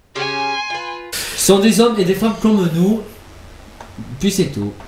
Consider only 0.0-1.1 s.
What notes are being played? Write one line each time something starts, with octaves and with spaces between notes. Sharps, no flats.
C#3 C#4 G4 G#5 C6
F4 B4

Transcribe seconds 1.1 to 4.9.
Ce sont des hommes et des femmes comme nous. Puis c'est tout.